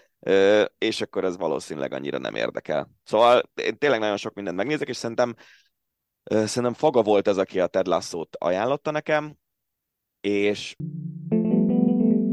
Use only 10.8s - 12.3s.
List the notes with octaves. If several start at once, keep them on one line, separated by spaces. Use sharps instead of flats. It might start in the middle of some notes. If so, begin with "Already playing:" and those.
Already playing: D3 E3 F3
F3 A3
A3
G3 B3
G3 B3
B3
A3
G3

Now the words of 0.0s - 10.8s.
Ö, és akkor ez valószínűleg annyira nem érdekel. Szóval én tényleg nagyon sok mindent megnézek, és szerintem, ö, szerintem Faga volt az, aki a Ted Lasso-t ajánlotta nekem, és,